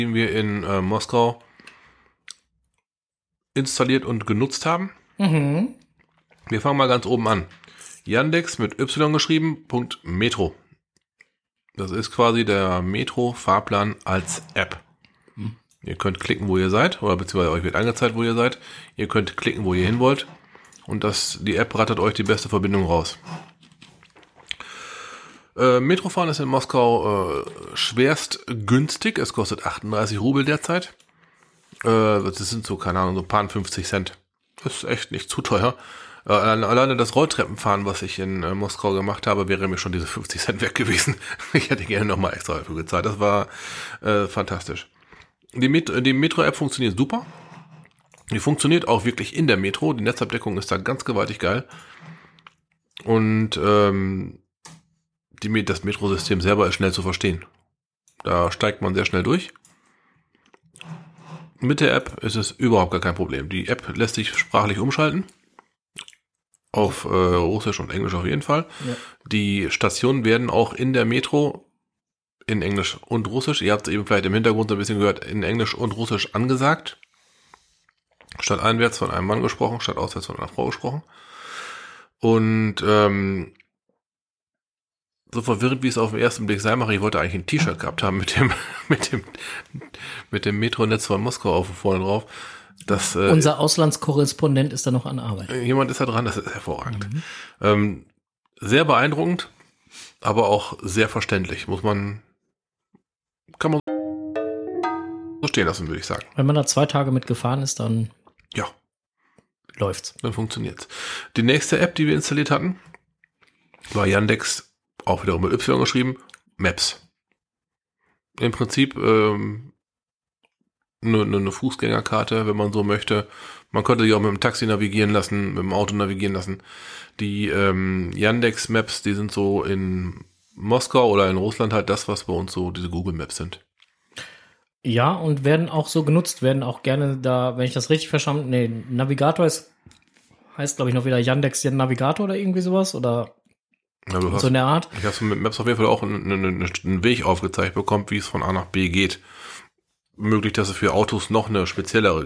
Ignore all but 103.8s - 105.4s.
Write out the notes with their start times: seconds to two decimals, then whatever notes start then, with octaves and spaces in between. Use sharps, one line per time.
103.87 D#4 C5 D#5 G5
104.36 A4 C#5 E5
104.67 F#4
104.75 F4
104.83 E4 F#5 A#5 D#6 G6